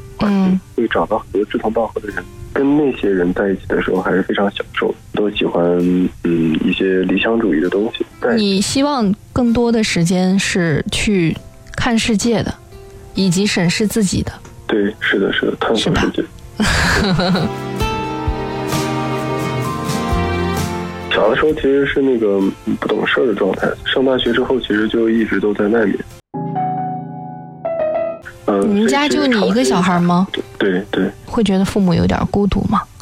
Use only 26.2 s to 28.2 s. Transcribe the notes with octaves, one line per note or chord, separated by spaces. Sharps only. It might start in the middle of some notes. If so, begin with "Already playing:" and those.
C#3 E3 G3 B3 G#5
F#5
F#5
E5
D#5
E5